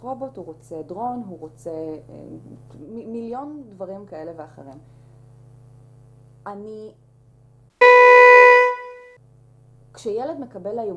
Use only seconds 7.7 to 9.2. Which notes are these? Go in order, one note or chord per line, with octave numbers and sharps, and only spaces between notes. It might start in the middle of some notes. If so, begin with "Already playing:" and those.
B4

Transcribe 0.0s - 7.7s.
רובוט, הוא רוצה דרון, הוא רוצה אה, מ- מיליון דברים כאלה ואחרים. אני,